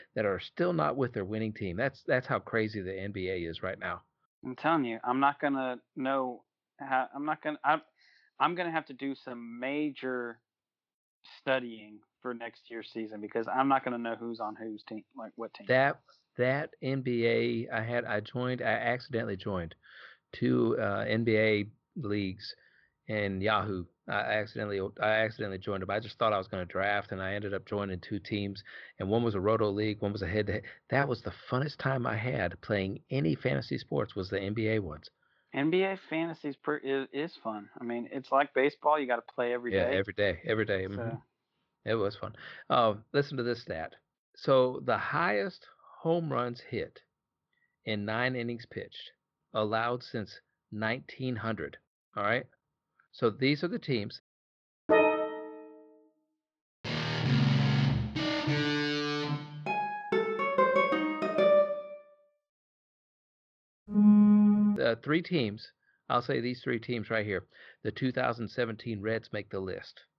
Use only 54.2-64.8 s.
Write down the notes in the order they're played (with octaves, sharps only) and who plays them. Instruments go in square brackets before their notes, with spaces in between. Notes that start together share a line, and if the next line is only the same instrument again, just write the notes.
[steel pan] D#4 A4 D#5
[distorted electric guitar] A#2 D#3
C#2 A#2
D#4 D5
D3
[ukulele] G#5
A4
C#5
C5
C#5
D#4
D#5
D5
[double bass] G#3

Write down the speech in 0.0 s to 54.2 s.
that are still not with their winning team. That's that's how crazy the NBA is right now. I'm telling you, I'm not gonna know. How, I'm not gonna. I'm, I'm gonna have to do some major studying for next year's season because I'm not going to know who's on whose team, like what team. That that NBA I had I joined I accidentally joined two uh, NBA leagues in Yahoo. I accidentally I accidentally joined them. I just thought I was going to draft, and I ended up joining two teams. And one was a roto league, one was a head to head. That was the funnest time I had playing any fantasy sports. Was the NBA ones. NBA fantasy is, is, is fun. I mean, it's like baseball. You got to play every yeah, day. every day, every day. So, Mhm. It was fun. Uh, listen to this stat. So the highest home runs hit in nine innings pitched allowed since 1900. All right. So these are the teams.